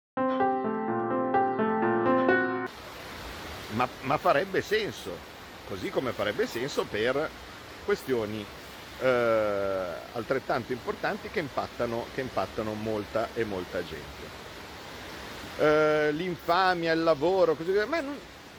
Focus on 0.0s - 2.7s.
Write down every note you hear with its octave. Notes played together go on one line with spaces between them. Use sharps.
C4
G4
A3
A#2
C4
G4
A3
A#2
C4
F#4